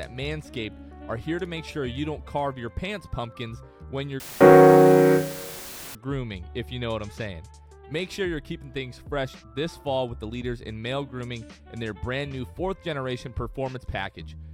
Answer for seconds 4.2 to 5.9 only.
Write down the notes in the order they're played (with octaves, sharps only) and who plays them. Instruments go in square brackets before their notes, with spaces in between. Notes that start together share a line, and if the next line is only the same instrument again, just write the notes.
[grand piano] D#3 F#3 C#4 F#4 B4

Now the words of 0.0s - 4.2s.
at Manscaped are here to make sure you don't carve your pants pumpkins when you're